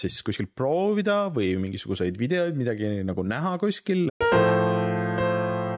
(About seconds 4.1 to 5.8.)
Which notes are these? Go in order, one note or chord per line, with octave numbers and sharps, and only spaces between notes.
A#4
A2 F3 A3 C5
C5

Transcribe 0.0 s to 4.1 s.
siis kuskil proovida või mingisuguseid videoid, midagi nagu näha kuskil,